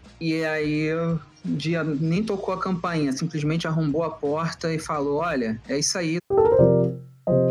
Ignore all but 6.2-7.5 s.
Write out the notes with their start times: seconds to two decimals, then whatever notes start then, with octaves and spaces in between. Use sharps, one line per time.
6.30 G4
6.37 A4
6.45 A#4
6.52 C5
6.58 C3 F3 A#4 D5
7.27 C3 F3 C5 D#5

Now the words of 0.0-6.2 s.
E aí, dia nem tocou a campainha, simplesmente arrombou a porta e falou: Olha, é isso aí,